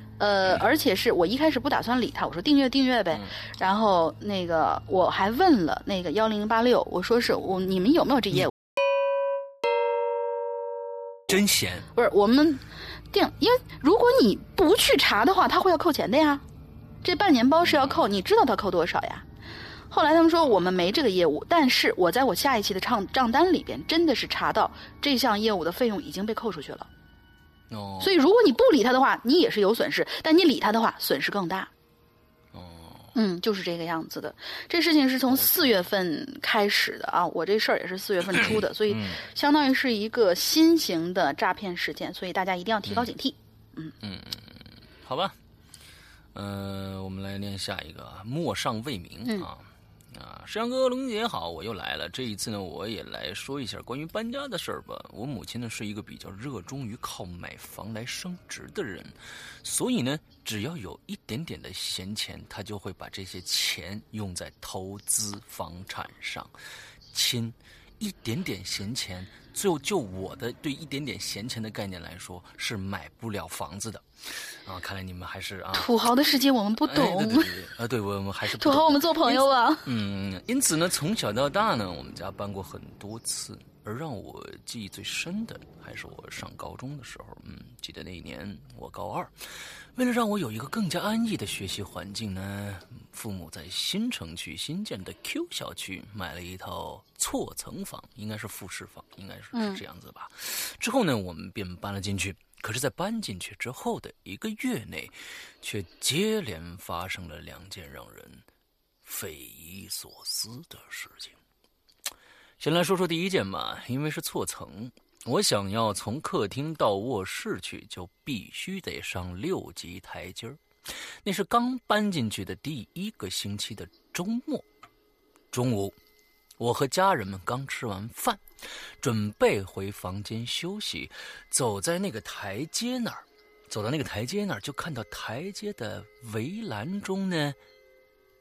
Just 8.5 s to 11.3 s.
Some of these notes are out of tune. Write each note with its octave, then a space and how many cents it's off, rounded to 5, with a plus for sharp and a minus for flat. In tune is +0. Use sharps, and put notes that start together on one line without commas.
C#5 +0 B5 -5
A#4 +40 D5 -45 A#5 +0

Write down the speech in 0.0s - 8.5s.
呃，而且是我一开始不打算理他，我说订阅订阅嗯呗。然后那个我还问了那个幺零八六，我说是我你们有没有这业务？